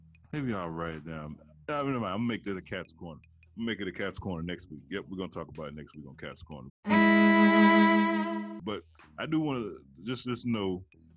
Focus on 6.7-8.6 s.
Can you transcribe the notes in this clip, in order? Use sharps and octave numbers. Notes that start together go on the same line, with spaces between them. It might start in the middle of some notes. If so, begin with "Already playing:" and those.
G#3 E4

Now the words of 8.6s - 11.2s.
But I do want to just just know